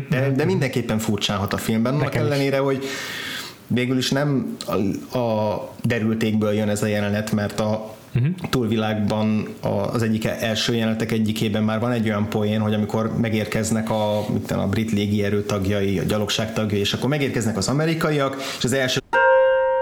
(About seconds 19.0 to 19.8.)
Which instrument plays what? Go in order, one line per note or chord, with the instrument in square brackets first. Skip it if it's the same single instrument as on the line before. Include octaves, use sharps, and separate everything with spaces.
[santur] A#4 C5